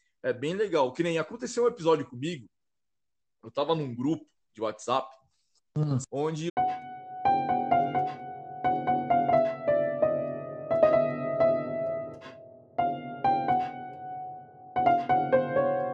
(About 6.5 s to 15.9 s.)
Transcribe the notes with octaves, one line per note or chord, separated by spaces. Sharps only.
F#5
G5
F#5
F5
F#5
F#5
F#5
F5
F5
E5
D5
D#5
E5
D#5
E5
E5
F5
G5
F#5
F#5
F5
F#5
C5
C#5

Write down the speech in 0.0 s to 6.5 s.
é bem legal. Que nem aconteceu um episódio comigo, eu tava num grupo de WhatsApp, hum. onde